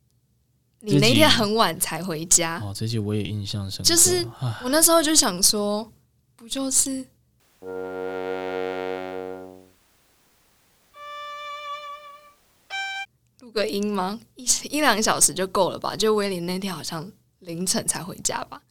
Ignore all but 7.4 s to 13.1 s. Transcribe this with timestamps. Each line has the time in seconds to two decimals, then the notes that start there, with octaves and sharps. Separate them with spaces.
7.63 F#2 A#4
10.97 D5
12.71 G5